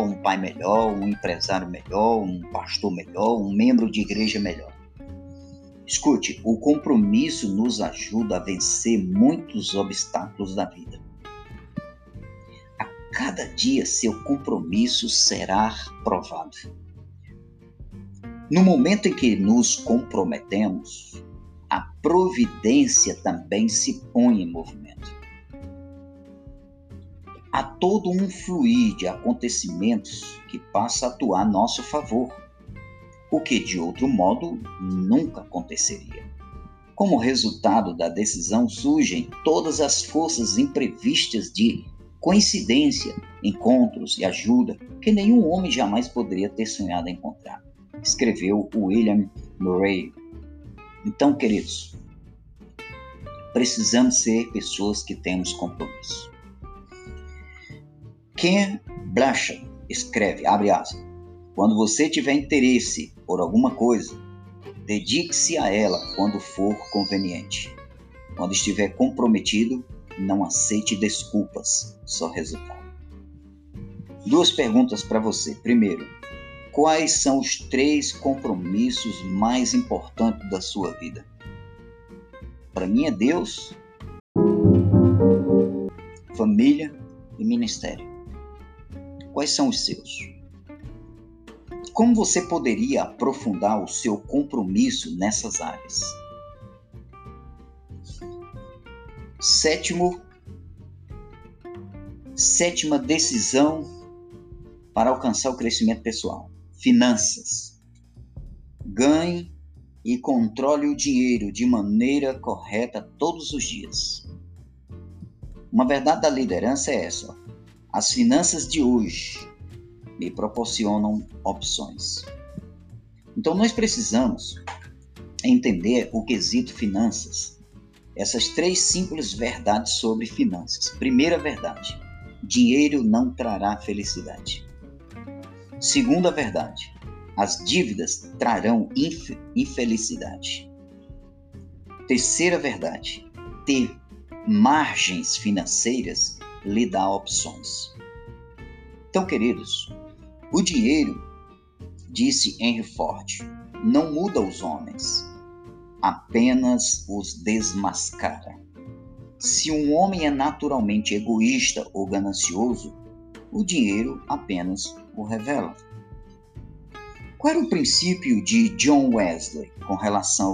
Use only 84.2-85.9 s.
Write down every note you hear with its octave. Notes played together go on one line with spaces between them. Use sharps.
F3 G#3 E4 G#4
G2 F3 C4
G2 F3 C4
G3 C#4 G4 A#4
G3 C#4 G4 A#4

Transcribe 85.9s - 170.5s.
família e ministério. Quais são os seus? Como você poderia aprofundar o seu compromisso nessas áreas? Sétimo, sétima decisão para alcançar o crescimento pessoal: finanças. Ganhe e controle o dinheiro de maneira correta todos os dias. Uma verdade da liderança é essa: as finanças de hoje me proporcionam opções. Então nós precisamos entender o quesito finanças. Essas três simples verdades sobre finanças. Primeira verdade: dinheiro não trará felicidade. Segunda verdade: as dívidas trarão inf infelicidade. Terceira verdade: ter margens financeiras lhe dá opções. Então, queridos, o dinheiro, disse Henry Ford, não muda os homens, apenas os desmascara. Se um homem é naturalmente egoísta ou ganancioso, o dinheiro apenas o revela. Qual era o princípio de John Wesley com relação